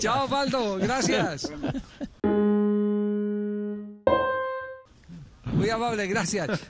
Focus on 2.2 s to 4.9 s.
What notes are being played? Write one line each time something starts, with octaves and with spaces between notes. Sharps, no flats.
G#3
C5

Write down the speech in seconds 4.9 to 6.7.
Muy amable, gracias.